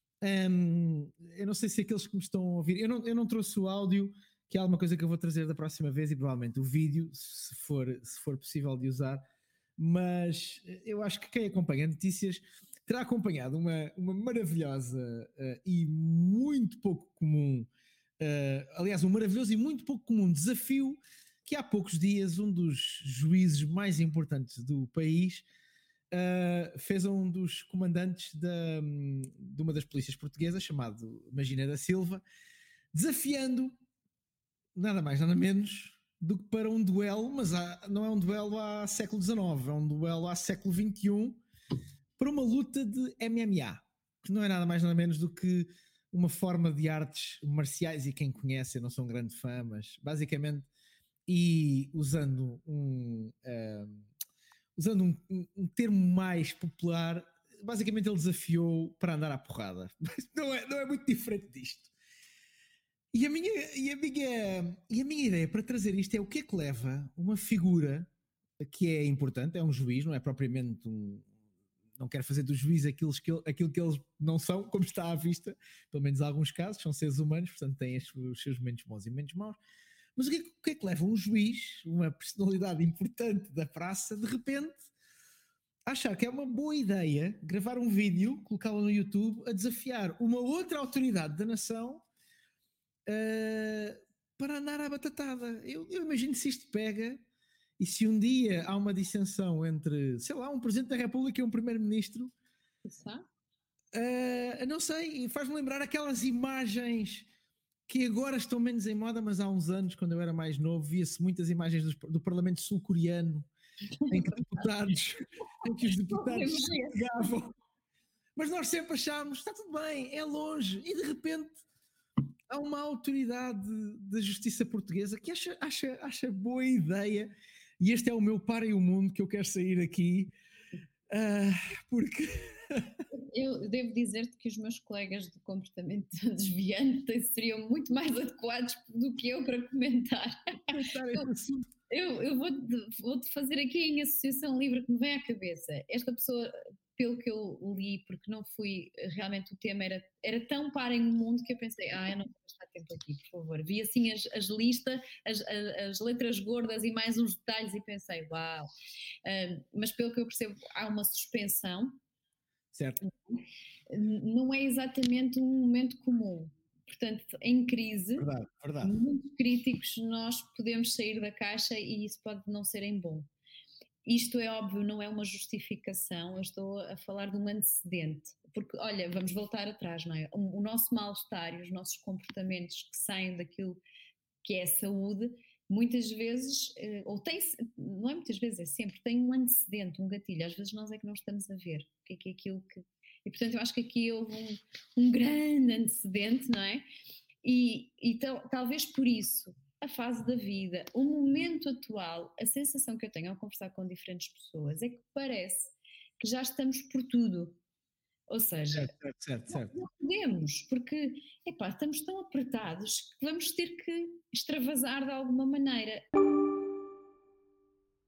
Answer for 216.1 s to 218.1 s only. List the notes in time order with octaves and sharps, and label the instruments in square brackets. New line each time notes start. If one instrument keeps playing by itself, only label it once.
[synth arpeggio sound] D4 G4 D6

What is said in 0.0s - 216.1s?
um, eu não sei se aqueles que me estão a ouvir, eu não, eu não trouxe o áudio, que é alguma coisa que eu vou trazer da próxima vez, e provavelmente o vídeo, se for, se for possível de usar, mas eu acho que quem acompanha notícias terá acompanhado uma, uma maravilhosa uh, e muito pouco comum, uh, aliás, um maravilhoso e muito pouco comum desafio que há poucos dias um dos juízes mais importantes do país uh, fez a um dos comandantes da, de uma das polícias portuguesas, chamado Magina da Silva, desafiando nada mais, nada menos do que para um duelo, mas há, não é um duelo há século XIX, é um duelo há século XXI, para uma luta de MMA, que não é nada mais, nada menos do que uma forma de artes marciais, e quem conhece, eu não sou um grande fã, mas basicamente e usando um, uh, usando um, um, termo mais popular, basicamente ele desafiou para andar à porrada. Não é, não é muito diferente disto. E a, minha, e, a minha, e a minha ideia para trazer isto é o que é que leva uma figura que é importante, é um juiz, não é propriamente um. Não quero fazer do juiz aquilo que, aquilo que eles não são, como está à vista, pelo menos em alguns casos, são seres humanos, portanto têm os seus momentos bons e momentos maus. Mas o que, é, o que é que leva um juiz, uma personalidade importante da praça, de repente achar que é uma boa ideia gravar um vídeo, colocá-lo no YouTube, a desafiar uma outra autoridade da nação uh, para andar à batatada? Eu, eu imagino se isto pega e se um dia há uma dissensão entre, sei lá, um Presidente da República e um Primeiro-Ministro. Uh, não sei, faz-me lembrar aquelas imagens que agora estão menos em moda, mas há uns anos, quando eu era mais novo, via-se muitas imagens do, do Parlamento sul-coreano em que deputados, em que os deputados chegavam. Mas nós sempre achámos, está tudo bem, é longe, e de repente há uma autoridade da justiça portuguesa que acha, acha, acha boa ideia, e este é o meu para e o mundo que eu quero sair aqui, uh, porque eu devo dizer-te que os meus colegas de comportamento desviante seriam muito mais adequados do que eu para comentar. eu, eu vou-te vou fazer aqui em associação livre que me vem à cabeça. Esta pessoa, pelo que eu li, porque não fui, realmente o tema era, era tão par em mundo que eu pensei, ah, eu não gastar tempo aqui, por favor. Vi assim as, as listas, as, as, as, letras gordas e mais uns detalhes e pensei, uau. Uh, mas pelo que eu percebo, há uma suspensão Certo. Não é exatamente um momento comum. Portanto, em crise, verdade, verdade. muito críticos, nós podemos sair da caixa e isso pode não ser em bom. Isto é óbvio, não é uma justificação, eu estou a falar de um antecedente. Porque, olha, vamos voltar atrás, não é? O nosso mal-estar e os nossos comportamentos que saem daquilo que é a saúde muitas vezes, eh, ou tem, não é muitas vezes, é sempre, tem um antecedente, um gatilho. Às vezes nós é que não estamos a ver o que é, que é aquilo que. E portanto eu acho que aqui houve um, um grande antecedente, não é? E, e talvez por isso, a fase da vida, o momento atual, a sensação que eu tenho ao conversar com diferentes pessoas é que parece que já estamos por tudo. Ou seja, certo, certo, certo. não podemos, porque epá, estamos tão apertados que vamos ter que extravasar de alguma maneira.